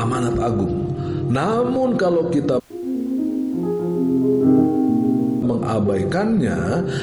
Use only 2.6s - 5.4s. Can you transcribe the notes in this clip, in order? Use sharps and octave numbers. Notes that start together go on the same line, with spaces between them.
F4
C4
A#3
C4
D#4
C4
F3
G#4
F3
C3
C3
G#3
C3
D#3
D#3
C3
A#2
C3
A#3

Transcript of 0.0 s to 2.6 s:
amanat agung. Namun kalau kita